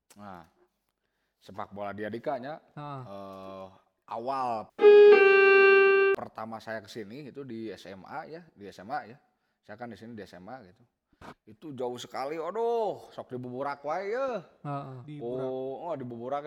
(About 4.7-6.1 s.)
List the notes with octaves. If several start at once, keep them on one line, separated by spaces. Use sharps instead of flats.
G#4
G4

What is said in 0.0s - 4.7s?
Nah, sepak bola di Adikanya Nah, eh, awal